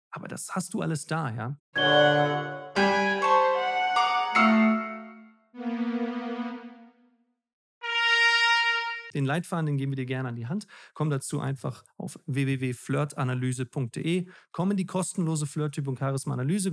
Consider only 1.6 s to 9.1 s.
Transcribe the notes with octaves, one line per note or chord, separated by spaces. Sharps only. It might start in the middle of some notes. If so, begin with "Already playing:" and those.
G2 A#2 D3 C#5 F#5 G#6 G7
G3 G5 G#5 F#6
C5 A5 C#6
F#5
G#4 A#5 D6
A3 F#4 F5 D#6 E6 C7 C#7
A#3 B3
A#4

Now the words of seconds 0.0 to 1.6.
Aber das hast du alles da, ja.